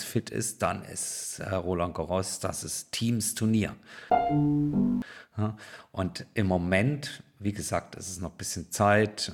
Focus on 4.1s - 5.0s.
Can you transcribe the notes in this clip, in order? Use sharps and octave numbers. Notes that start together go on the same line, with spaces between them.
F5
D3
G1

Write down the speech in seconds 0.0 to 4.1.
fit ist, dann ist äh, Roland Garros, das ist Teams Turnier.